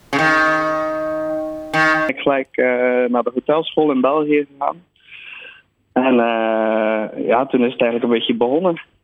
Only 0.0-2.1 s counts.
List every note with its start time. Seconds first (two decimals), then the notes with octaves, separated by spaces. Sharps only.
0.13 C#3
0.19 D#3
1.74 D#3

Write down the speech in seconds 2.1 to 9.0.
ik gelijk naar de hotelschool in België gegaan. En eh, ja, toen is het eigenlijk een beetje begonnen.